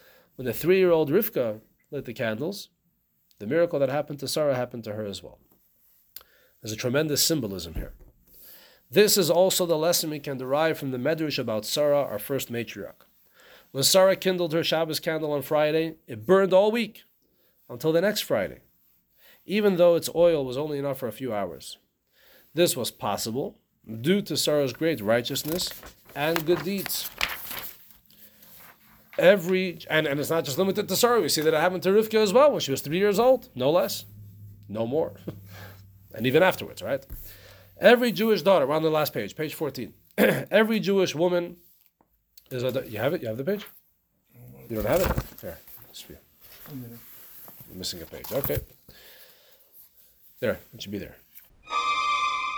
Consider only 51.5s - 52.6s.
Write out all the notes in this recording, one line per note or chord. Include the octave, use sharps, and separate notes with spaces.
C6 D6 D#6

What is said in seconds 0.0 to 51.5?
when the three year old Rivka lit the candles, the miracle that happened to Sarah happened to her as well. There's a tremendous symbolism here. This is also the lesson we can derive from the Medrash about Sarah, our first matriarch. When Sarah kindled her Shabbos candle on Friday, it burned all week until the next Friday, even though its oil was only enough for a few hours. This was possible due to Sarah's great righteousness and good deeds. Every and, and it's not just limited to Sarah. We see that it happened to Rivka as well when she was three years old, no less, no more, and even afterwards, right? Every Jewish daughter, we're on the last page, page 14. Every Jewish woman is a. You have it? You have the page? You don't have it? Here, it's for you. You're missing a page. Okay. There, it should be there.